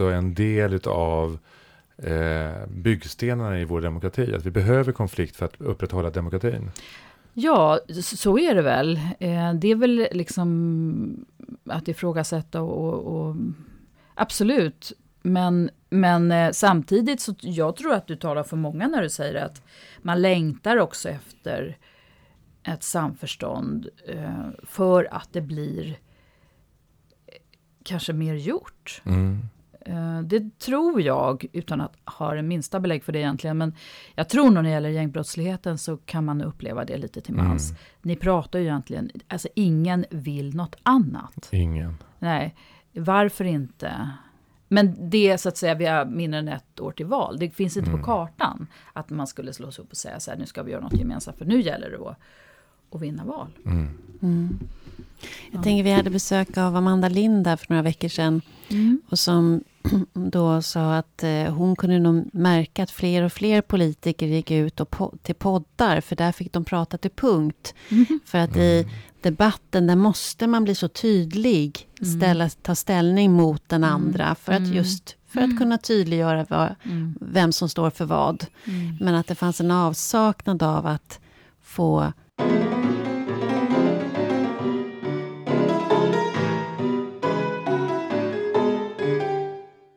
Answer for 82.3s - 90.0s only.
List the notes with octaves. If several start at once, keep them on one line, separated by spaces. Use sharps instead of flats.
C3 F3 G#3 B3
A3
A#3
B3
A#2 F#3 C#4
C4
A#2 G3
A#3
C4
B3
C3 F3 G#3 C4
D4
C#4
A2 F#3 D4
C4
A#3
B2 G3
D3 F#3
C#3 F3 G#3 B3
D4
E4
E4
C#3 F3 G#3 A4
A#4
A2 E3 G3
B2 G3
C#3 E3 G#3 B4
C#3 F#3 F#4
E4
A2 F#3 D4
G#4
B2 G#3 A4
D3 G3 G#4
G4